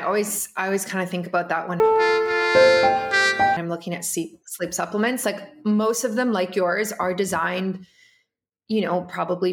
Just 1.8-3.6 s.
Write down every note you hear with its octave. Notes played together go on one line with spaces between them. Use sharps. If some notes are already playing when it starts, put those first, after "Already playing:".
Already playing: A4
F4
F4
C5
G5
G4
G5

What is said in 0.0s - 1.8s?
always I always kind of think about that when